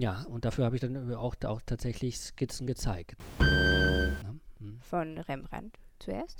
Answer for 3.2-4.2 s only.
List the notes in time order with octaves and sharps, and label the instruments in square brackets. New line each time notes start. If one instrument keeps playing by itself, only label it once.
[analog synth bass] C#2 [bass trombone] F#2 [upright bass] D3 [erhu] G6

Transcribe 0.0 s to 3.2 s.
Ja, und dafür habe ich dann auch, auch tatsächlich Skizzen gezeigt.